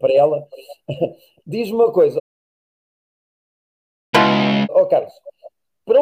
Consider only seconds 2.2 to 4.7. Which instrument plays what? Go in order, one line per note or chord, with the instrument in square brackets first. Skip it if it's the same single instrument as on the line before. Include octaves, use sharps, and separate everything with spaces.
[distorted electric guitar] C#2 [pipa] B2 E4 F4